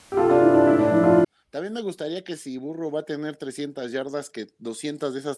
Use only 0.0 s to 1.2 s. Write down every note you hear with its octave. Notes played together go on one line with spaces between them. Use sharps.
G4
C3 F4 A4
D4 F4
E3 E4
D4
A2 E4
D4
F3 E4
D4 F4